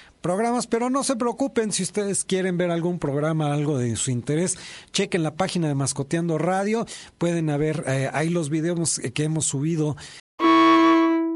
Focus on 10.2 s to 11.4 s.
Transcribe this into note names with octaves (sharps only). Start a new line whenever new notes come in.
E4 C#6